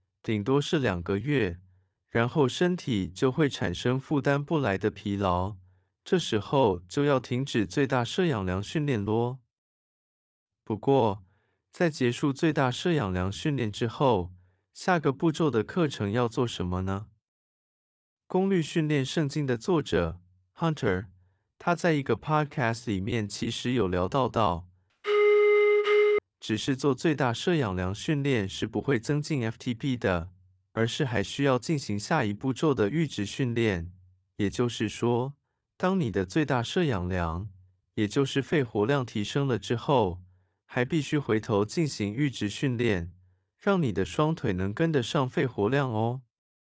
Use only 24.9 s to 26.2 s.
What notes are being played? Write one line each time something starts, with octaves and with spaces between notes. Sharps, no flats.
G#4
G#4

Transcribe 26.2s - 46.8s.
只是做最大摄氧量训练是不会增进 FTP 的，而是还需要进行下一步骤的阈值训练，也就是说。当你的最大摄氧量，也就是肺活量提升了之后，还必须回头进行阈值训练，让你的双腿能跟得上肺活量哦。